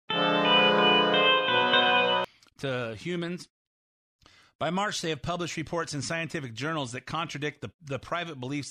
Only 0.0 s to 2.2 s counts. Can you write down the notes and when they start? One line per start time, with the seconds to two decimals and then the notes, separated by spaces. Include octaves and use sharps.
0.10 D3 F3 G#3 A4
0.45 B4
0.78 B4
1.14 C5
1.47 B2 F#3 B3 B4
1.73 C5
1.82 B4